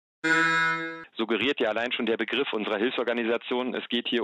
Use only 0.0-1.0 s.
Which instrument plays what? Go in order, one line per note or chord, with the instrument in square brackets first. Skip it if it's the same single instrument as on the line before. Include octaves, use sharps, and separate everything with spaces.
[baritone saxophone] E3